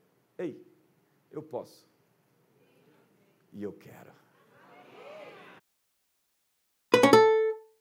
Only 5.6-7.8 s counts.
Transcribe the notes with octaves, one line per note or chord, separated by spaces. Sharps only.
B4
C#4
A4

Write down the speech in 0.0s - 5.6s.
ei, eu posso. E eu quero.